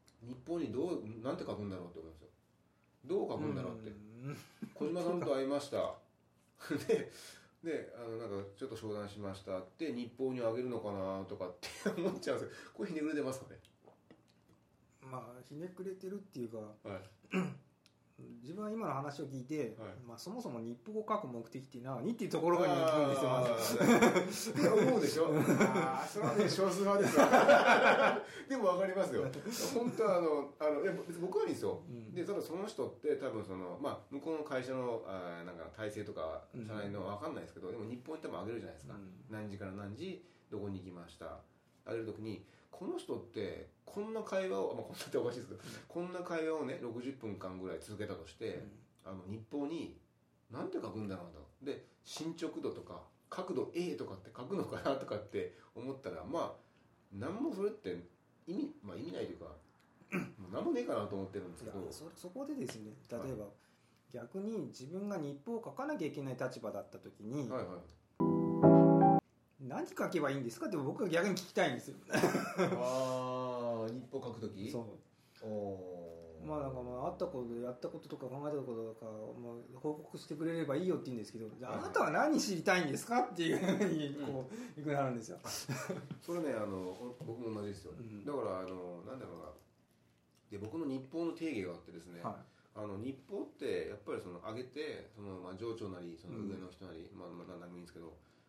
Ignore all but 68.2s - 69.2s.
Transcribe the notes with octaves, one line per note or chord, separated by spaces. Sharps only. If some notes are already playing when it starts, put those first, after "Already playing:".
Already playing: E3 G3 B3 B5
E3 G3 C#4 E4
G5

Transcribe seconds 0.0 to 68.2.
日報にどうなんて書くんだろうって思うんですよ。どう書くんだろうって、ん。小島さんと会いましたでであのなんかちょっと商談しましたって日報にあげるのかなとかって思っちゃうんですよ。これひねくれてますかね？まあひねくれてるっていうかはい自分は今の話を聞いて、はい。まあ、そもそも日報を書く目的って何？っていうところがに行くんですよまずって思うでしょ。ああそれはね少数派ですわ。でも分かりますよ。本当はあのあの僕はいいんですよ、ん。でただその人って多分その、まあ、向こうの会社のあーなんか体制とかうん。社内の分かんないですけど、でも日本に多分あげるじゃないですか、うん。何時から何時どこに行きました あげる時にこの人ってこんな会話を、まあ、こんなっておかしいですけど、こんな会話をね60分間ぐらい続けたとして、あの日報になんて書くんだろうと。で進捗度とか角度 A とかって書くのかなとかって思ったらまあ 何もそれって意味,、まあ、意味ないというかもう何もねえかなと思ってるんですいけど。やそそこでですね例えば、逆に自分が日報を書かなきゃいけない立場だった時に、はいはい